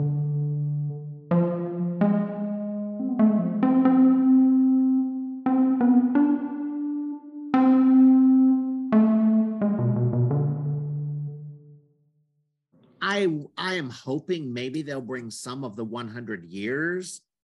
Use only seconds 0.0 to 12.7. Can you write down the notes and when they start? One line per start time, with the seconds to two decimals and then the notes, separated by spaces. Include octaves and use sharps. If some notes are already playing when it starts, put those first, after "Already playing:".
Already playing: D3
1.31 F3
2.01 G#3
3.00 C4
3.09 B3
3.19 A3
3.29 G#3
3.39 F3
3.63 C4
3.85 C4
5.46 C4
5.81 B3
6.15 D4
7.54 C4
8.92 A3
9.61 G#3
9.79 B2
9.96 B2
10.13 B2
10.31 D3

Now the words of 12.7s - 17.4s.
I I am hoping maybe they'll bring some of the 100 years